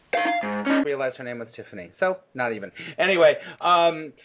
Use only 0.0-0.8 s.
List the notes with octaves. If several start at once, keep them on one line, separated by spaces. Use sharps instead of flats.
D#4 F5
F5
G#2
C#4 D#4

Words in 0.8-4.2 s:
realized her name was Tiffany, so not even. Anyway, um,